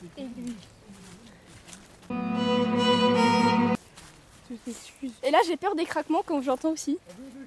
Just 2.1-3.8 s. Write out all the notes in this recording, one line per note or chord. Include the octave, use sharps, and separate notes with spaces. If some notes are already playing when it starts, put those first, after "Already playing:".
Already playing: A2 F#3 B3
B4
B4
A#4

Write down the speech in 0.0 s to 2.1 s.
et lui.